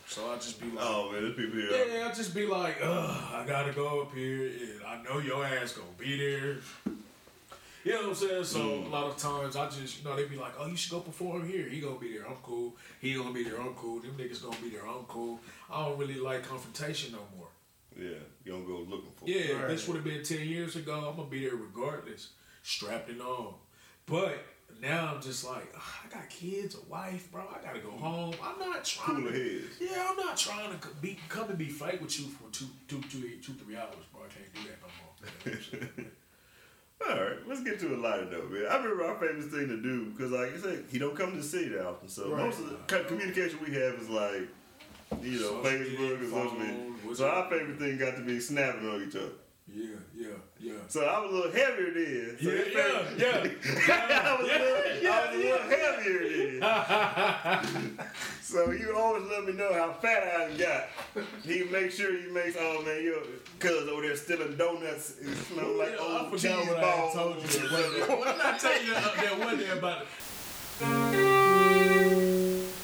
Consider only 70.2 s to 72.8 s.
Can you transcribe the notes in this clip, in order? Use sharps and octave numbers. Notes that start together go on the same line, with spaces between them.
C#3 A#3
G4
F#3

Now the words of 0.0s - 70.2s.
So I just be like, Oh man, there's people here. yeah, I just be like, ugh, I gotta go up here, and I know your ass gonna be there. You know what I'm saying? So Mm. a lot of times I just, you know, they be like, oh, you should go perform here. He gonna be there. I'm cool. He gonna be there. I'm cool. Them niggas gonna be there. I'm cool. I don't really like confrontation no more. Yeah, you don't go looking for. Yeah, it. if this would have been ten years ago. I'm gonna be there regardless, strapped and all. But now I'm just like, ugh, I got kids, a wife, bro. I gotta go home. I'm not trying. Cooler to, heads. Yeah, I'm not trying to be come and be fight with you for two, two, two, two, three hours, bro. I can't do that no more. All right, let's get to a lighter note, man. I remember our favorite thing to do because, like I said, he don't come to the city that often, so Right. most of the co- communication we have is like, you know, Facebook and social media. So our favorite thing got to be snapping on each other. Yeah, yeah, yeah. So I was a little heavier then. So Yeah, yeah, favorite- yeah. I was, a little, I was a little heavier then. so he would always let me know how fat I got. He make sure he makes, oh man, your cuz over there stealing donuts. It smell like oh, I old cheese forgot what I balls. told you. that one day. What did I tell you up there one day about?